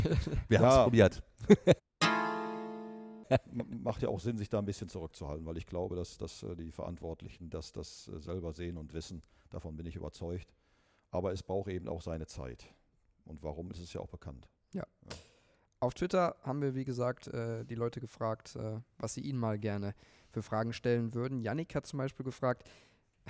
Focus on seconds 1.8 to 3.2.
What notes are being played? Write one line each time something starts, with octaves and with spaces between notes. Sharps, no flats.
A3 E4 F4 G#4 D#5